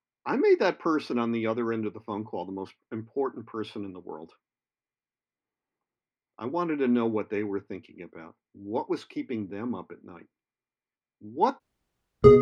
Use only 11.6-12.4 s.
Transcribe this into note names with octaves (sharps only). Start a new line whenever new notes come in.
B2 G#4